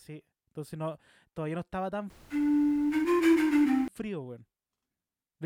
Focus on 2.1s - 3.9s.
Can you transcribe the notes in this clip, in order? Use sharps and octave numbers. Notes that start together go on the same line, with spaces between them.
D4
D#4
F4
E4
D#4
D4
C4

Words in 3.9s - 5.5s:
frío, weón. De